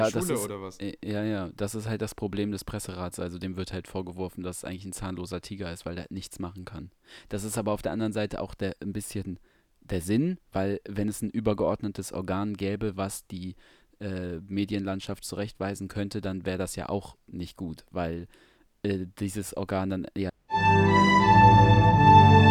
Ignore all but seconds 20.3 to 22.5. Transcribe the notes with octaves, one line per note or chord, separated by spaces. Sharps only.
G1 G2 E3 G3 A5
B5
A1 G2 E3 A5
G2 D3 A3 A5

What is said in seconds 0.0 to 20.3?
der das Schule ist, oder was? äh, Ja, ja, das ist halt das Problem des Presserats. Also dem wird halt vorgeworfen, dass es eigentlich ein zahnloser Tiger ist, weil der halt nichts machen kann. Das ist aber auf der anderen Seite auch der, ein bisschen der Sinn, weil wenn es ein übergeordnetes Organ gäbe, was die äh, Medienlandschaft zurechtweisen könnte, dann wäre das ja auch nicht gut, weil äh, dieses Organ dann eher